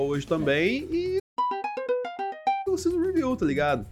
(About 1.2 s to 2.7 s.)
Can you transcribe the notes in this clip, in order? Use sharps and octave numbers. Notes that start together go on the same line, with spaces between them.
B5
G4
G#5
C5
B4
F5
G4
D#5
G5